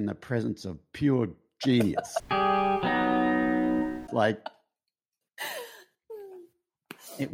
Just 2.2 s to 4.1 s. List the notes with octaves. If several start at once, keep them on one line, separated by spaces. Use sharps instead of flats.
G3 G4 G#4
F#3 B3 D#4